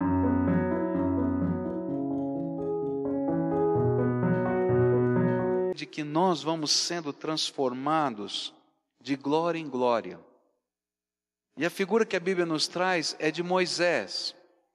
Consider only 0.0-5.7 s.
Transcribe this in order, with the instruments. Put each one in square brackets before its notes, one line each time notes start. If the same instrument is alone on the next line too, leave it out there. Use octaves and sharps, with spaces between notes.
[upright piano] F#2
B3
F#3
E4
F#2
B3
F#3
E4
C#3
C#4
E3
G#4
C#3
C#4
E3
G#4
B2
B3
F#3
F#4
B2
B3
F#3
F#4